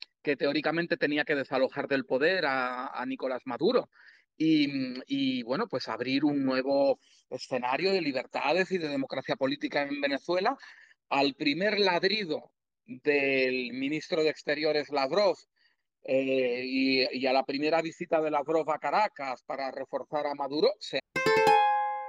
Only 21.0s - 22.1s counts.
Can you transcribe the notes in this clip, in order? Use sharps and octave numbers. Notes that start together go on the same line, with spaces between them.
C5
A4
C5
G#5